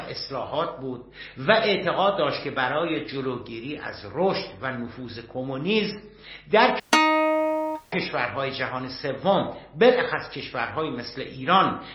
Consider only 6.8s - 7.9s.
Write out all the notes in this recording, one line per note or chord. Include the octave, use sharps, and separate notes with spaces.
D#4